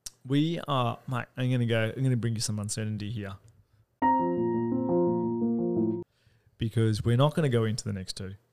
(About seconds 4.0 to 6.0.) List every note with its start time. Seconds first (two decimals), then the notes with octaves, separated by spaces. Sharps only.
4.02 C4 A#5
4.19 F3
4.37 A#2
4.54 A#2
4.72 C4
4.89 F3
5.07 A#2
5.23 A#2
5.41 A#3
5.59 F3
5.76 A2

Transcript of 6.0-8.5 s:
because we're not going to go into the next two.